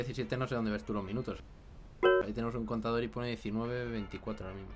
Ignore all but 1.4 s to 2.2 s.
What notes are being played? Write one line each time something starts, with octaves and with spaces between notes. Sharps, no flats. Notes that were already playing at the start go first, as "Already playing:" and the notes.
F#4 A#4 C#5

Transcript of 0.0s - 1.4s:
17 no sé dónde ves tú los minutos.